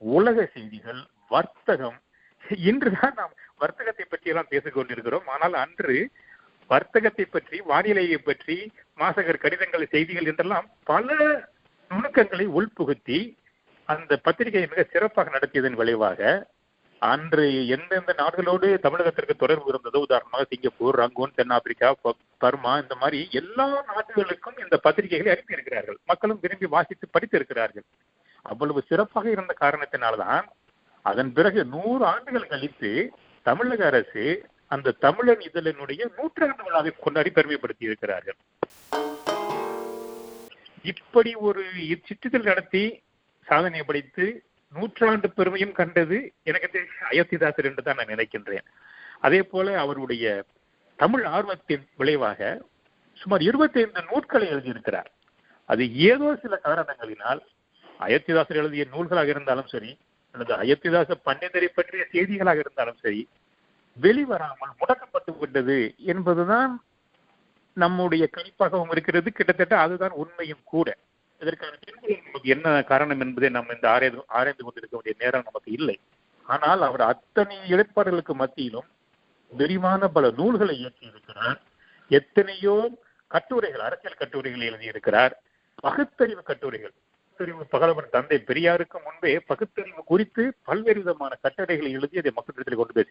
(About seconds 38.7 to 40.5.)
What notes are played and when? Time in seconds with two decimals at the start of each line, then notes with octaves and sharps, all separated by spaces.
38.93 D3 D#4
39.27 G#3 E4 F4 D#5
39.49 G3 A3 A#3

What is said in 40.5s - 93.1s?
இப்படி ஒரு சிற்றிதழ் நடத்தி சாதனை படைத்து நூற்றாண்டு பெருமையும் கண்டது எனக்கு தெரிஞ்ச அயோத்திதாசர் என்று தான் நான் நினைக்கின்றேன். அதே போல அவருடைய தமிழ் ஆர்வத்தின் விளைவாக சுமார் இருபத்தைந்து நூல்களை எழுதியிருக்கிறார். அது ஏதோ சில காரணங்களினால் அயோத்திதாசர் எழுதிய நூல்களாக இருந்தாலும் சரி அல்லது அயோத்திதாச பண்டிதரை பற்றிய செய்திகளாக இருந்தாலும் சரி வெளிவராமல் முடக்கப்பட்டு விட்டது என்பதுதான் நம்முடைய கணிப்பாகவும் இருக்கிறது. கிட்டத்தட்ட அதுதான் உண்மையும் கூட. இதற்கான திருமணம் நமக்கு என்ன காரணம் என்பதை நம்ம இந்த ஆராய்ந்து ஆராய்ந்து கொண்டிருக்க வேண்டிய நேரம் நமக்கு இல்லை. ஆனால் அவர் அத்தனை இடர்பாடுகளுக்கு மத்தியிலும் விரிவான பல நூல்களை இயற்றியிருக்கிறார் எத்தனையோ கட்டுரைகள் அரசியல் கட்டுரைகள் எழுதியிருக்கிறார். பகுத்தறிவு கட்டுரைகள். பகுத்தறிவு பகலவன் தந்தை பெரியாருக்கு முன்பே பகுத்தறிவு குறித்து பல்வேறு விதமான கட்டுரைகளை எழுதி அதை மக்களிடத்தில் கொண்டு போய்